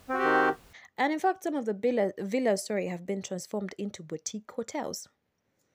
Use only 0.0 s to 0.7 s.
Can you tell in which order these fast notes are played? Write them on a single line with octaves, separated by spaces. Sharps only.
C4 F#4 G4 D#3